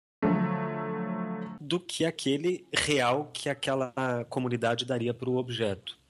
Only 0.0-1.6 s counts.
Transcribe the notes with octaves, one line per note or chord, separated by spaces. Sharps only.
D3 F3 F#3 A3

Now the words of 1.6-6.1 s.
do que aquele real que aquela comunidade daria para o objeto.